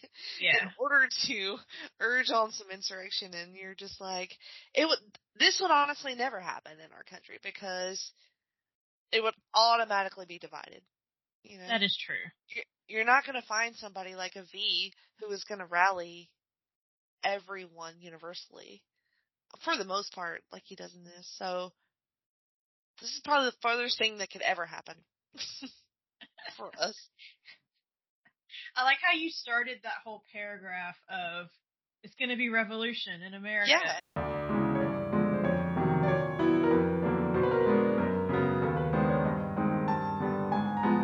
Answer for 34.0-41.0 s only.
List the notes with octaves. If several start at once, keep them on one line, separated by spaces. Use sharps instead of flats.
D2 D5
C#3 E3 G#3
C#5
G2 D5
D3 F3 G#3
C5
F2 C#5
C3 D#3 F#3
D5
A#2 C#5
F#3 B3 E4
A#4
F2 B4
D3 F#3 A#3 D4
B2 C5
B4
A#4
B4
G#3 B3 D4
F#2 A#4
C#3 F#3 B3
D#2 A4
B4
D#3 G#3 B3 D4 C5
C#5
G2 D#5
D#3 G#3 C4 D#4
G2 A5
D3 G3 B3
G#2 G#5
A#5
F3 G#3 B3 A5